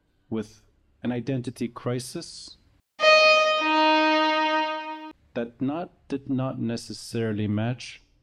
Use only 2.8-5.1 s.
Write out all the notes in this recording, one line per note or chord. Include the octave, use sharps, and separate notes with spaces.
D#5
D#4